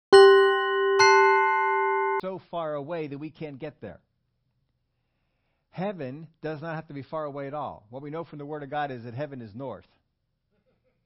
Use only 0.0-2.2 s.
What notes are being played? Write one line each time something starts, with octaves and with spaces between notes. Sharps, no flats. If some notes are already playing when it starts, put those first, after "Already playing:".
G4 C6 F#6 A#6 F#7
A5 C6 F#6 C7